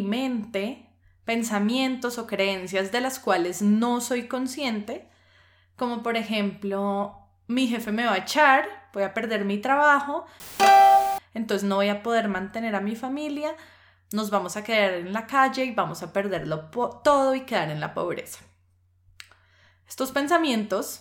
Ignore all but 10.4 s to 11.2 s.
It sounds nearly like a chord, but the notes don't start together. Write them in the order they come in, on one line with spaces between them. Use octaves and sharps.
G4 E5 G5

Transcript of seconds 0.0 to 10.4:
mente pensamientos o creencias de las cuales no soy consciente, como por ejemplo, mi jefe me va a echar, voy a perder mi trabajo,